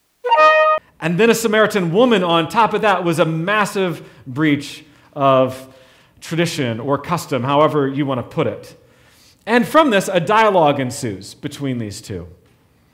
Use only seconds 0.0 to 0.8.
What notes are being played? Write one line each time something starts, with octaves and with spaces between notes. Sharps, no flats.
B4
A#5
D#5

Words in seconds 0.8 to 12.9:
and then a Samaritan woman on top of that was a massive breach of tradition or custom, however you want to put it. And from this, a dialogue ensues between these two.